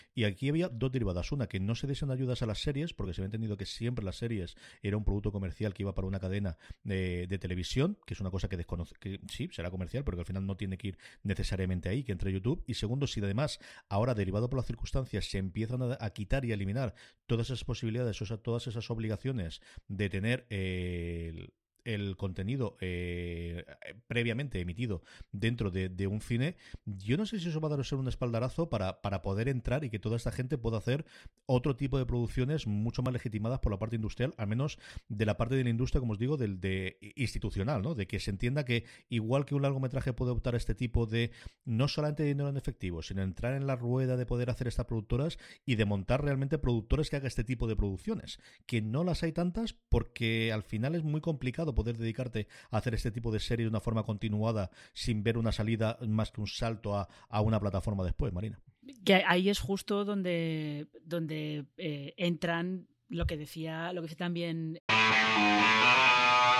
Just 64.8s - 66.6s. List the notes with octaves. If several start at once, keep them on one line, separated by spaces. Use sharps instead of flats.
A2
A2
G#2
A2
B2
C3
B2